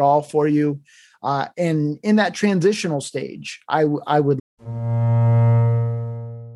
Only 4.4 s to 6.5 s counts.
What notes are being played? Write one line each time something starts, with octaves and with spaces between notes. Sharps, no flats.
A#2